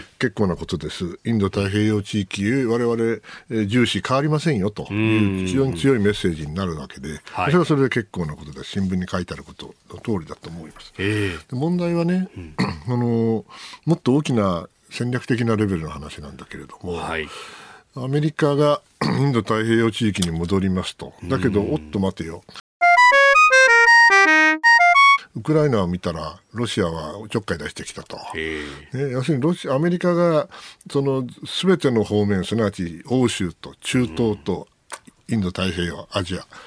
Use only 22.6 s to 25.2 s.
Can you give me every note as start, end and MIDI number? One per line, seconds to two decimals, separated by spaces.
22.82 22.93 77
22.97 23.12 83
23.13 23.34 73
23.35 23.47 87
23.52 23.65 72
23.68 23.82 70
23.87 24.05 82
24.11 24.25 67
24.26 24.51 63
24.65 24.77 82
24.80 24.92 77
24.95 25.14 85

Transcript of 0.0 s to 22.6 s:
結構なことです。インド太平洋地域へ我々、えー、重視変わりませんよという非常に強いメッセージになるわけで、はい、それはそれで結構なことで新聞に書いてあることの通りだと思います。えー、問題はね、うんあのもっと大きな戦略的なレベルの話なんだけれども、はい、アメリカがインド太平洋地域に戻りますと、だけど、おっと待てよ、